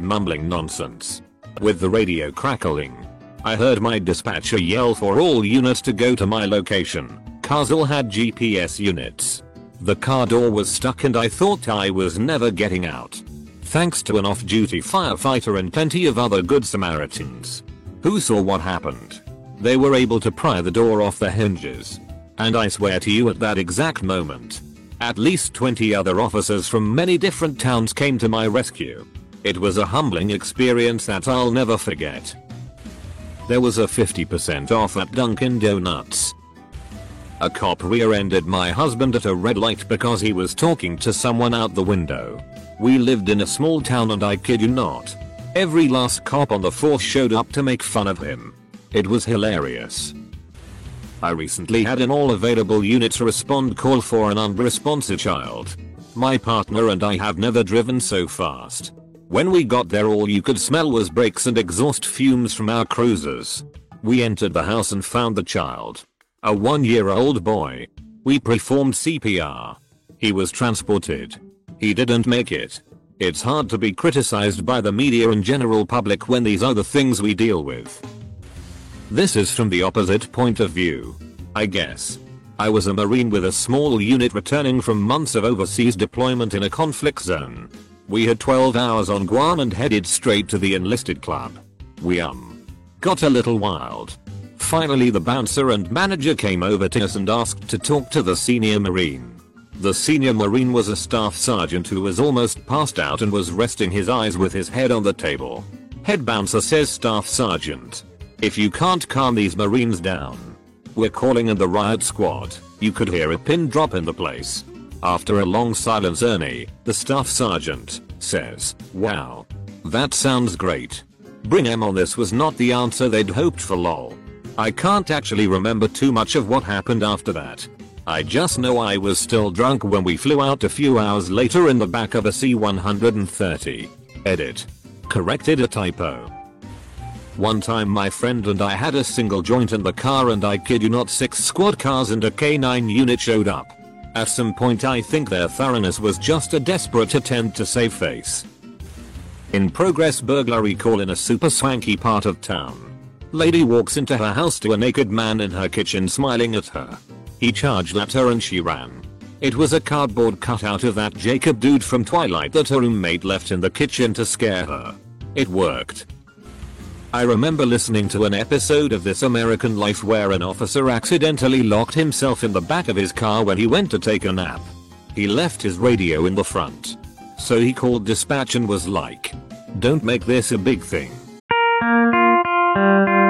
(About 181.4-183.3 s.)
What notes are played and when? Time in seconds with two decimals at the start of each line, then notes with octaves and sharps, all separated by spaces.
181.51 A#4
181.81 A#3
182.13 F4
182.45 F4
182.76 G3
183.07 F4